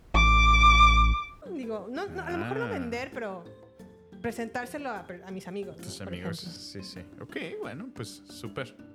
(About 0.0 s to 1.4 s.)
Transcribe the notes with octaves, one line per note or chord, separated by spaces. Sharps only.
A1 D6